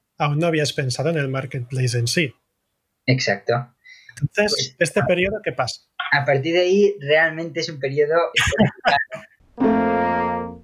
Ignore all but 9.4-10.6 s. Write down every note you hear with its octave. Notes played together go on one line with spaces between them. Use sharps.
F2 A3 A#3 C4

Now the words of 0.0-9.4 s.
aún no habías pensado en el marketplace en sí. Exacto. Entonces, pues, ¿este periodo qué pasa? A partir de ahí, realmente es un periodo complicado.